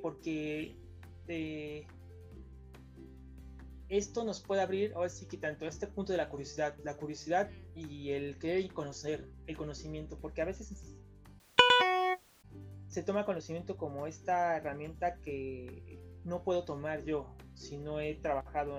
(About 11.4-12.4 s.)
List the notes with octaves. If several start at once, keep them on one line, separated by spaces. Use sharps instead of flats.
B4
B4
F#4